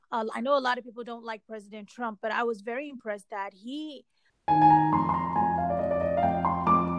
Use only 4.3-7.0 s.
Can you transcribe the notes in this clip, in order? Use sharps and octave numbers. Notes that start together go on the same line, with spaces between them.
D#3 G#5
G#5
A#5
F2 C6
C6
A#5
F2 G#5
F5
D5
F2 D#5
D5
D#5
F5
F2 G5
C6
F2 D6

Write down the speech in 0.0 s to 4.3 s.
Uh, I know a lot of people don't like President Trump, but I was very impressed that he